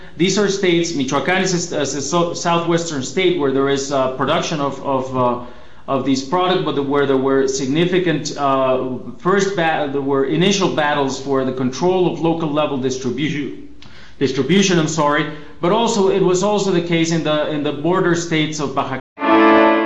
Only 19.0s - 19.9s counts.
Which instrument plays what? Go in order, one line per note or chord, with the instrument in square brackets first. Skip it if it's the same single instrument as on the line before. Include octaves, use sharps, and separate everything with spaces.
[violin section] A3 [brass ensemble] C#4 D4 [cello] E4 F4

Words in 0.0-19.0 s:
These are states. Michoacán is a, southwestern state where there is uh, production of of, uh, of these products, but where there were significant uh, first ba- there were initial battles for the control of local level distribution. Distribution, I'm sorry, but also it was also the case in the in the border states of Baja